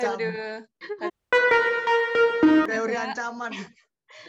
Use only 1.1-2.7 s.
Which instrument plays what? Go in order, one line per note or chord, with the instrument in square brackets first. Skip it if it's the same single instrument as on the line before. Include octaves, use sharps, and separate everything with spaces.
[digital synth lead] B4
A#4
A#4
A#4
D#4